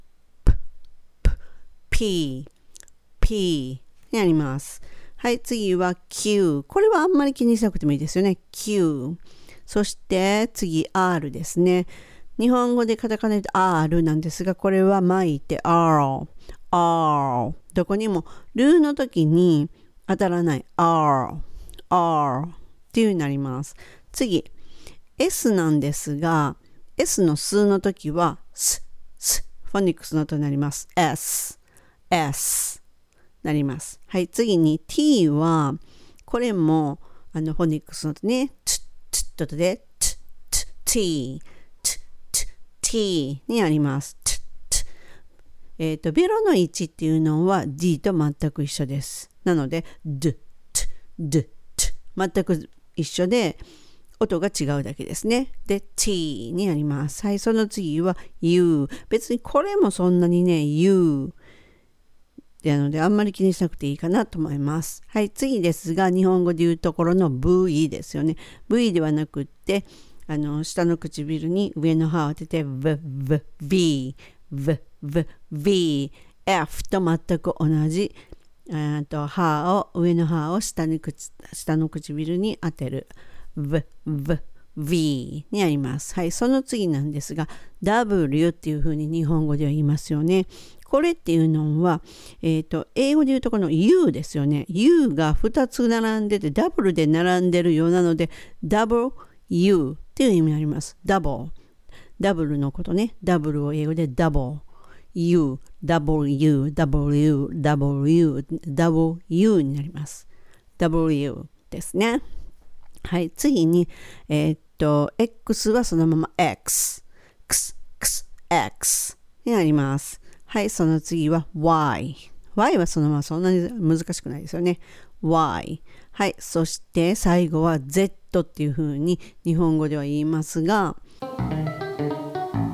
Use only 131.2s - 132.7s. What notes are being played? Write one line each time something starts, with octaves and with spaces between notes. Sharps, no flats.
C4
B1
D#3
E5
G4
D3
D#4
F#4
A1